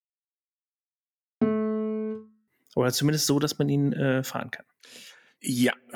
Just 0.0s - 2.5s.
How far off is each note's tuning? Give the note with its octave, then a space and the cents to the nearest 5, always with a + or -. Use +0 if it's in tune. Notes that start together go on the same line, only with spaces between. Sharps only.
A3 -25